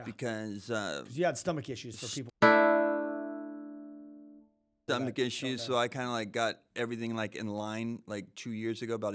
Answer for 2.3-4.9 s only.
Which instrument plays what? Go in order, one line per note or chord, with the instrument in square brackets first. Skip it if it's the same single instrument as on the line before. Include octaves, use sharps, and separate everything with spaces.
[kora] A3 D4 E4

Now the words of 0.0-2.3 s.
Because uh, 'Cause you had stomach issues for people.